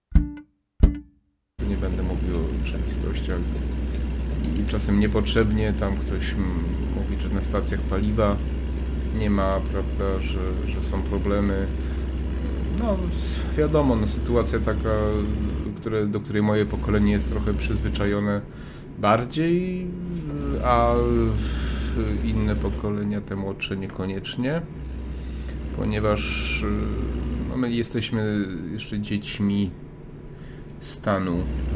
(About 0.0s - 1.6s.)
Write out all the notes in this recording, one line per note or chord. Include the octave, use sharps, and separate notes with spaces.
D4
D4